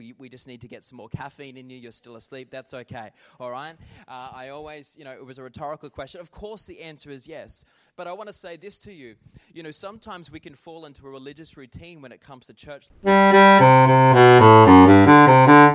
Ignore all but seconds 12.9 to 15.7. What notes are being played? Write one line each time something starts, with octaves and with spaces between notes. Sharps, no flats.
G3
G3
C3
C3
B2
A2
F#2
G2
D3
C3
D3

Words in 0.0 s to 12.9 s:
We, we just need to get some more caffeine in you. You're still asleep. That's okay. All right? Uh, I always, you know, it was a rhetorical question. Of course, the answer is yes. But I want to say this to you. You know, sometimes we can fall into a religious routine when it comes to church